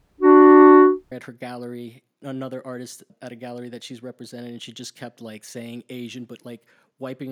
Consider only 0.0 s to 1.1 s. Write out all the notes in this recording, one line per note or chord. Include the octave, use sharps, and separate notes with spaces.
D4 F#4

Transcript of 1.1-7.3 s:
at her gallery, another artist at a gallery that she's represented, and she just kept like saying Asian, but like wiping